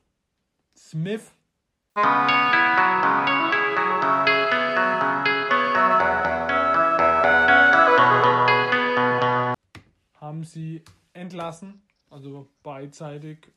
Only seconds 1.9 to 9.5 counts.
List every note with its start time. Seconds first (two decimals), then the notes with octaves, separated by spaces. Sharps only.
1.97 G#3
2.03 C#3 B3
2.29 C#5
2.53 E4
2.78 F#3
3.03 C#3 G#3
3.15 B3
3.27 C#4 C#5
3.39 E4
3.52 E4 G#4
3.77 F#3 G#4
3.91 C#5
4.02 C#3 E5
4.27 G#4
4.52 B3
4.77 F#3
5.01 C#3
5.26 G#4
5.50 B3 C#5
5.75 F#3 E5
5.90 E5
6.00 E2 F#5
6.25 E2
6.49 C#4 E5
6.74 E3 E5
6.99 E2 E5
7.24 E2 F#5
7.48 C#4 F#5
7.73 E3 E5
7.87 B4
7.98 B2 C#5
8.11 G#4
8.23 B2 B4
8.36 B4
8.48 G#4
8.72 B3
8.97 B2
9.22 B2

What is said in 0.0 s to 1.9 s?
Smith